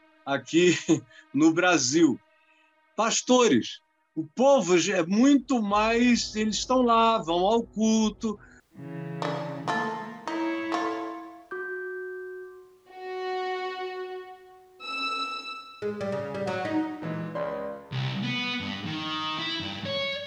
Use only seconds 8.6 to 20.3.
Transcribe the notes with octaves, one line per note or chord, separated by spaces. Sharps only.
C#3 E3
C#4 D4
E3 A3 A#3 F4 A4
D#4 E4 C#5
A3 F4
F#4 D6 G6
F#4
E6
G#3
G3
C#3
G3
F#3
D#4
A#2 E3 G#3
C#2 D5 B5 C6
C2
B3
G2
D#3
E4
G2
C#5